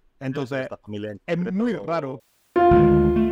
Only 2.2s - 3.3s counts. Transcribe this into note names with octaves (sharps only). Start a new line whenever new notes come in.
F4
D2 D#3 G#3
A3